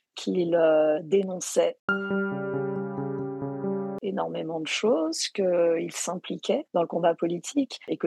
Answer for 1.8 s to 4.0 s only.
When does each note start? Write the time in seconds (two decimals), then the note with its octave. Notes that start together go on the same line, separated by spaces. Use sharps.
1.88 G3 F6
2.10 G3
2.32 C#3
2.53 C#3
2.76 G3
2.98 C#3
3.19 C#3
3.42 C#3
3.64 G3